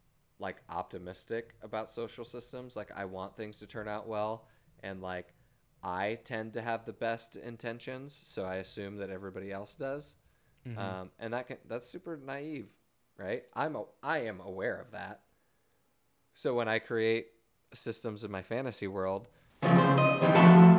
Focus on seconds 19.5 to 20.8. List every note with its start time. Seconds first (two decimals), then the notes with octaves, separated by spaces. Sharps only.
19.62 C#3 F3 A3 C4
19.76 C#3 C5
19.98 D#5
20.21 D#3 E3 C4 G4
20.35 F3 A3 F#4 E5 A5 B5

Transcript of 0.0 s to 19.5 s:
like optimistic about social systems. Like I want things to turn out well, and like I tend to have the best intentions, so I assume that everybody else does. Mm-hmm. Um, and that can that's super naive, right? I'm a, I am aware of that. So when I create systems in my fantasy world,